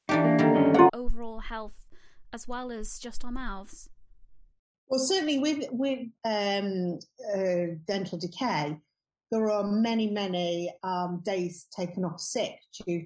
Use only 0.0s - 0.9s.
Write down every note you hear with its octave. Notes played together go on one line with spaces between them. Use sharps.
E3 D4 D#4 G4
A#3
D3 D#3 G3
G2 C#4 D#5
A#3 F4 F#5